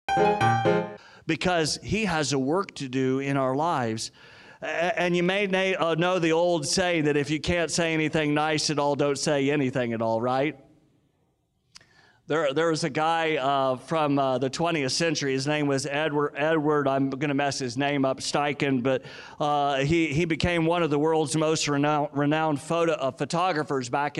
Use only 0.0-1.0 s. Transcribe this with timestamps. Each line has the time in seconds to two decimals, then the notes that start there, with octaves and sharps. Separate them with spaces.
0.09 G5
0.17 F3 G#3
0.25 G#5
0.41 A#2 G5
0.65 F3 G#3